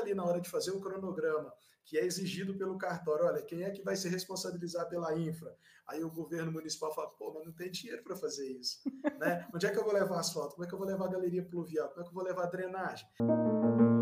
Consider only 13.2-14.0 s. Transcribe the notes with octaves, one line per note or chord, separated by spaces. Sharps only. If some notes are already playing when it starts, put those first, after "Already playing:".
Already playing: A#2
D#4
A3
A#2
A#2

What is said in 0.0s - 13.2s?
ali na hora de fazer o cronograma, que é exigido pelo cartório, olha, quem é que vai se responsabilizar pela infra? Aí o governo municipal fala, pô, mas não tem dinheiro para fazer isso. né? Onde é que eu vou levar asfalto? Como é que eu vou levar a galeria pluvial? Como é que eu vou levar drenagem?